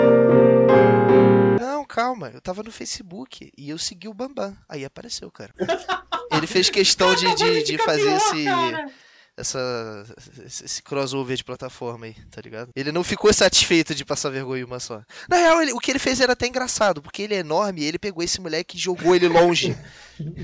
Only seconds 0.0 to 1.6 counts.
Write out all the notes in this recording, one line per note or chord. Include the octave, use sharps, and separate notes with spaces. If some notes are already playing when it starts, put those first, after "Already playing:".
Already playing: C3 F3 A#3 A#4 D5
C3 F3 A#3
A#2 G3 C4 G#4 C5
A#2 G3 C4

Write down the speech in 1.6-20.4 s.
Não, calma, eu tava no Facebook e eu segui o Bambam. Aí apareceu, cara. Ele fez questão de, de, de Fica fazer pior, esse, cara. Essa, esse crossover de plataforma aí, tá ligado? Ele não ficou satisfeito de passar vergonha em uma só. Na real, ele- o que ele fez era até engraçado, porque ele é enorme e ele pegou esse moleque e jogou ele longe.